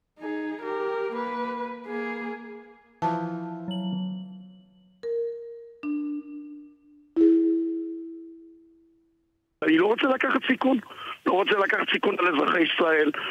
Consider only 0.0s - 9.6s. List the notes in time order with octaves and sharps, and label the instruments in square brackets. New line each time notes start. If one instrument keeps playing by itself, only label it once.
[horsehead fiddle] D#4 G#4
G4 A#4
A#3 B4
A#3 G#4
[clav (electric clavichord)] E3 F3 [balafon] A5
[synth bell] F#3 F#7
[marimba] A#4
D4
E4 G#4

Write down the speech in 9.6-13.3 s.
אני לא רוצה לקחת סיכון. לא רוצה לקחת סיכון על אזרחי ישראל,